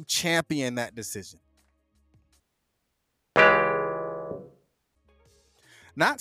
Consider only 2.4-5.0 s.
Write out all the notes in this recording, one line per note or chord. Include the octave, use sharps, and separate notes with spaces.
C#2 E3 G#3 G4